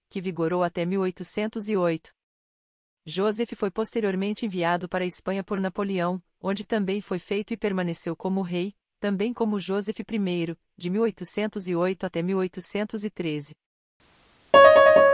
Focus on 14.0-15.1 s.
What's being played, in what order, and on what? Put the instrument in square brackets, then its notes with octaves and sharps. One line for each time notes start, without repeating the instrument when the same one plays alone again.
[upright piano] C#5
D#5
C#5
D#5
C#5